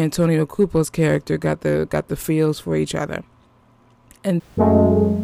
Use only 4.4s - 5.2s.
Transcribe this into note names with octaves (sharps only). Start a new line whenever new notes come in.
F#2 G#3 A3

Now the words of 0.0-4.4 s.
Antonio Cupo's character got the got the feels for each other. And